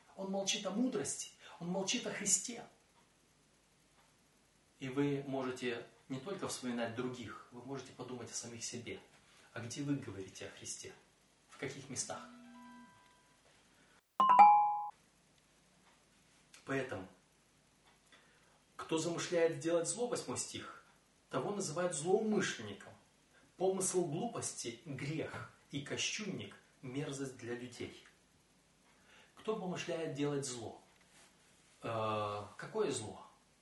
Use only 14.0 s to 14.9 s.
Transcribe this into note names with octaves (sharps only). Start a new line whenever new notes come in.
C6
B5
G#5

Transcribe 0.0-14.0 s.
Он молчит о мудрости. Он молчит о Христе. И вы можете не только вспоминать других, вы можете подумать о самих себе. А где вы говорите о Христе? В каких местах?